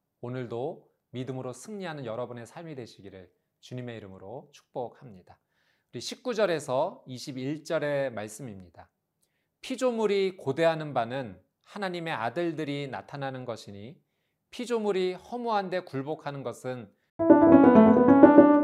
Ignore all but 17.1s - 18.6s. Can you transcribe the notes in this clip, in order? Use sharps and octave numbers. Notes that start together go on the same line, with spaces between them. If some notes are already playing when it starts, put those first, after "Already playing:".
E4
D4
E4
B3
C#4
B3
A3
B3
B3
C#4
D4
D4